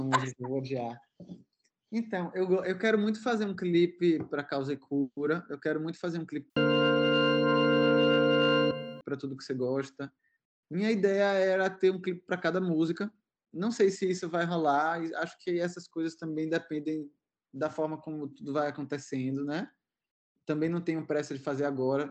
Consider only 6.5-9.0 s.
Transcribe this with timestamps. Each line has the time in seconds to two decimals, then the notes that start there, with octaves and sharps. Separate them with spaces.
6.56 D3 A#3 C5 F6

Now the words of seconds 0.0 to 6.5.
música que eu vou odiar. Então, eu, eu quero muito fazer um clipe para Causa e Cura. Eu quero muito fazer um clipe